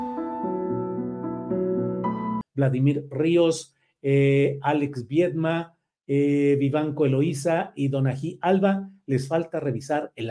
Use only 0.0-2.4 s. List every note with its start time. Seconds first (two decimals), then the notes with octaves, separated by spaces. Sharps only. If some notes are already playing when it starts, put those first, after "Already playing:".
Already playing: B3 A5
0.17 E4
0.43 F#3
0.69 B2
0.97 B3
1.23 E4
1.50 F#3
1.76 B2
2.04 A3 B5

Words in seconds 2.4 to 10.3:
Vladimir Ríos, eh, Alex Viedma, eh, Vivanco Eloísa y Donají Alba, les falta revisar el